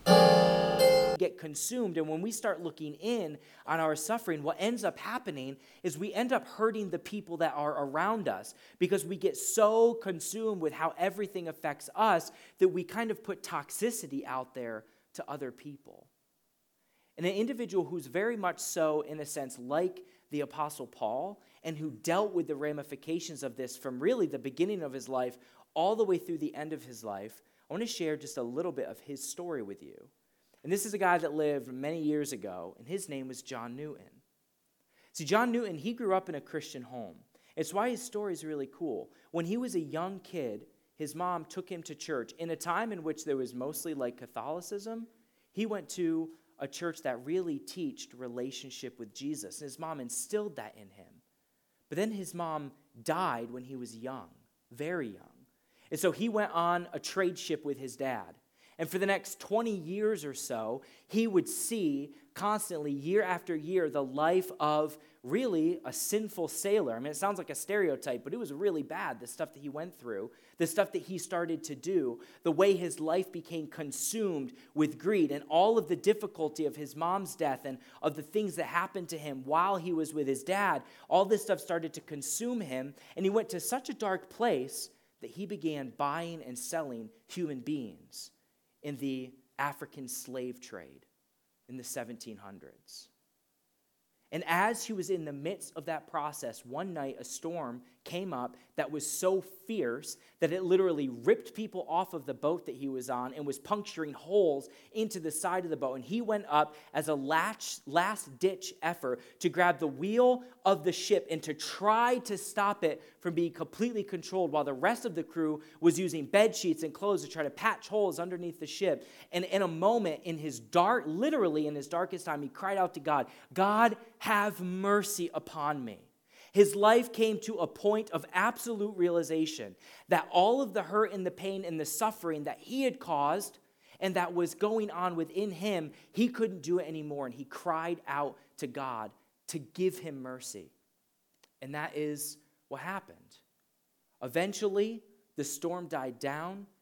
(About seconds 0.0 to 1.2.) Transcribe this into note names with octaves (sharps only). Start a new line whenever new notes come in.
F2 D#3 G#3 D5
C5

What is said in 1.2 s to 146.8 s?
get consumed. And when we start looking in on our suffering, what ends up happening is we end up hurting the people that are around us because we get so consumed with how everything affects us that we kind of put toxicity out there to other people. And an individual who's very much so, in a sense, like the Apostle Paul, and who dealt with the ramifications of this from really the beginning of his life all the way through the end of his life, I want to share just a little bit of his story with you. And this is a guy that lived many years ago, and his name was John Newton. See, John Newton, he grew up in a Christian home. It's why his story is really cool. When he was a young kid, his mom took him to church. In a time in which there was mostly like Catholicism, he went to a church that really teached relationship with Jesus. And his mom instilled that in him. But then his mom died when he was young, very young. And so he went on a trade ship with his dad. And for the next 20 years or so, he would see constantly, year after year, the life of really a sinful sailor. I mean, it sounds like a stereotype, but it was really bad, the stuff that he went through, the stuff that he started to do, the way his life became consumed with greed, and all of the difficulty of his mom's death and of the things that happened to him while he was with his dad. All this stuff started to consume him, and he went to such a dark place that he began buying and selling human beings in the African slave trade in the 1700s. And as he was in the midst of that process, one night a storm came up that was so fierce that it literally ripped people off of the boat that he was on and was puncturing holes into the side of the boat. And he went up as a last ditch effort to grab the wheel of the ship and to try to stop it from being completely controlled while the rest of the crew was using bed sheets and clothes to try to patch holes underneath the ship. And in a moment, in his dark, literally in his darkest time, he cried out to God, God, have mercy upon me. His life came to a point of absolute realization that all of the hurt and the pain and the suffering that he had caused and that was going on within him, he couldn't do it anymore. And he cried out to God to give him mercy. And that is what happened. Eventually, the storm died down.